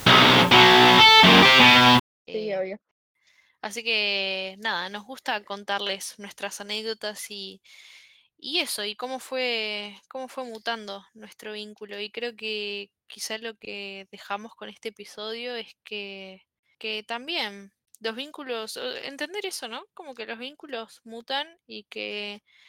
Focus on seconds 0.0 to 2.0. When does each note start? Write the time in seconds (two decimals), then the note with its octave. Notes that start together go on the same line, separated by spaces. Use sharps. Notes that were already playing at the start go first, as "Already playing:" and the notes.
0.07 B1 C3
0.52 B2 F#3
0.99 A4
1.24 F#2 A#2
1.43 G4 C5
1.60 B2